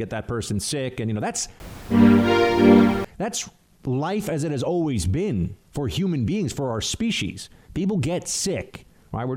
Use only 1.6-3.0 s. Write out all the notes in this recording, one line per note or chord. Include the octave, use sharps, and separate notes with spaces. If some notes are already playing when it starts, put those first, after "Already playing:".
G2 G3 A#3
F4 A#4
G2 G3 A#3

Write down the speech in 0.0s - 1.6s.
get that person sick and you know that's